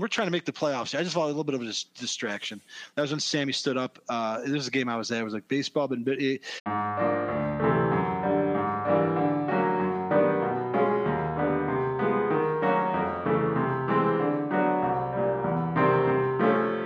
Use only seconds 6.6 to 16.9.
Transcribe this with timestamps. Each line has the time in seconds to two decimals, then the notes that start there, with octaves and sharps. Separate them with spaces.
6.66 G#2
6.97 F3 A#3 D4
7.28 D2
7.60 C3 E3 A3
7.92 F#2
8.23 D3 G3
8.55 G#2
8.85 E3 G3 A#3 D4
9.16 D3
9.48 F#3 A#3 C#4 F#4
9.80 F#2
10.11 D#3 G3 B3 D4
10.42 B2
10.74 G#3 C#4 F4 G#4
11.05 D#2
11.37 D3 G3 B3
11.68 C3
11.99 F3 G#3 B3
12.30 D#3
12.62 F#3 A#3 C#4 F#4
12.94 F2
13.25 C#3 E3 A3
13.56 C3
13.88 E3 G#3 C4
14.20 D3
14.51 F#3 B3 D4 F#4
14.82 C2
15.13 A#2 G3
15.44 E2
15.76 C3 D#3 G3 C4
16.07 C3
16.39 F3 A3 C#4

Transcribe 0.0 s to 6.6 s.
We're trying to make the playoffs. I just felt a little bit of a dis- distraction. That was when Sammy stood up. Uh, this is a game I was at. It was like baseball been bitty.